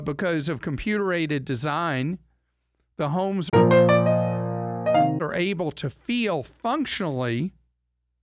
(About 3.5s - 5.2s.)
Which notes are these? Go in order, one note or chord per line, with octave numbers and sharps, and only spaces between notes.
A#2 F3 A#4
C5
D5
D#5
D#5
C3 D#3 F5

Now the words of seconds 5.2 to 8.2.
are able to feel functionally